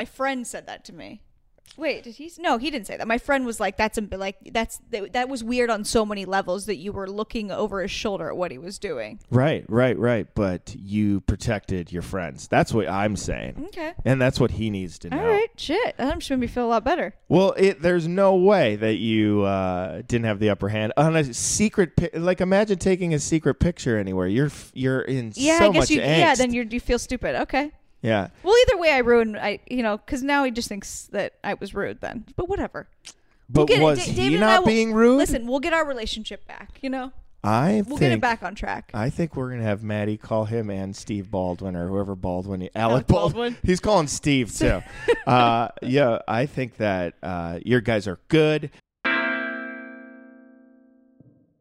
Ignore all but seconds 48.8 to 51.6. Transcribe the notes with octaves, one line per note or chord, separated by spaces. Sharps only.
A#3 C4 E4